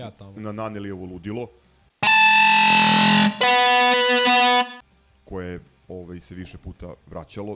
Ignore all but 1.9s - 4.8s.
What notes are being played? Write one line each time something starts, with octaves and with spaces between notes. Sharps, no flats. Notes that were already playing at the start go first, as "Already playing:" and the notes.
G#3 A5
B3 B4